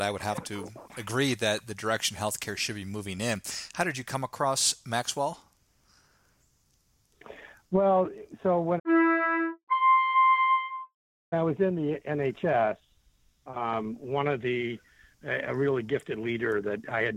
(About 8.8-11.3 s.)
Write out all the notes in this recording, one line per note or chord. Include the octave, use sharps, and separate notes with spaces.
E4
C6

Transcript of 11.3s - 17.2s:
I was in the NHS, um, one of the a really gifted leader that I had